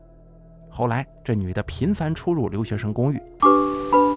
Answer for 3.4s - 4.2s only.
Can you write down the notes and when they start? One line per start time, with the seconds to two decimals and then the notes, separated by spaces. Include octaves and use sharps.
3.42 D4 G4 B4 D6
3.92 D4 B4 B5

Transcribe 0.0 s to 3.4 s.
后来这女的频繁出入留学生公寓，